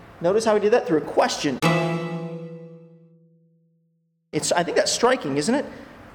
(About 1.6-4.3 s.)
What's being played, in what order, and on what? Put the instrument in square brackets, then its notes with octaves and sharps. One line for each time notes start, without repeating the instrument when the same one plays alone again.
[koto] E3 F3 E5